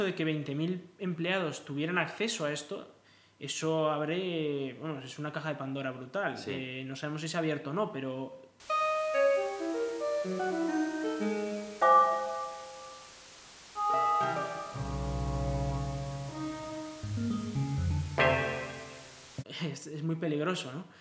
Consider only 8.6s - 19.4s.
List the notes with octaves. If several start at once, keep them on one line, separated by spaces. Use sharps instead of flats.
D#5
C#5
G4
E4
A#4
D5
F#3
F#4
E4
D#4
A4
G#3
C5 E5 G#5 D6
G#4
A#4 E5
E3 G3
D5
B1 C#3
D#4
G#2
A#3
G#3
C#3
F2
D3
D2 C3 A3 G4 C5 G#5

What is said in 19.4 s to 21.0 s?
es, es muy peligroso, ¿no?